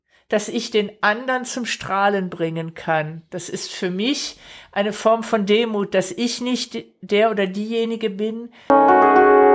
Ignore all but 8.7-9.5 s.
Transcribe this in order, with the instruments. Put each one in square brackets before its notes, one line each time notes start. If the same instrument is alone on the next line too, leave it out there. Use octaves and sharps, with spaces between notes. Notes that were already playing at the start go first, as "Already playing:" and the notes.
Already playing: [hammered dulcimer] D#3 A3 C#4 D#4
F#4
G#4
F#4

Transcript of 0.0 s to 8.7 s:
dass ich den anderen zum Strahlen bringen kann. Das ist für mich eine Form von Demut, dass ich nicht der oder diejenige bin,